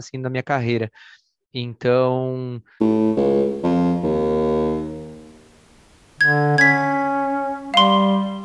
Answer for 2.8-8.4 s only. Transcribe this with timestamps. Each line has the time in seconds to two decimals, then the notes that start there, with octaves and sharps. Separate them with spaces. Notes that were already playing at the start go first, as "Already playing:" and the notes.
2.81 A2
3.17 C#2
3.64 F2
4.03 D#2
6.21 D3 G#6
6.58 C#4 G#6 B6
7.74 G3 F5 C6